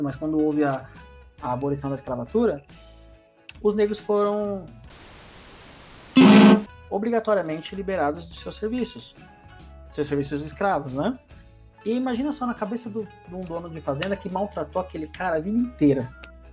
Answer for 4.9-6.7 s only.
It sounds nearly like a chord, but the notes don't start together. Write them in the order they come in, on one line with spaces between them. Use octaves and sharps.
C4 F#3 G#3 A3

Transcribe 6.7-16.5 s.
obrigatoriamente liberados dos seus serviços, seus serviços escravos, né? E imagina só na cabeça do, de um dono de fazenda que maltratou aquele cara a vida inteira.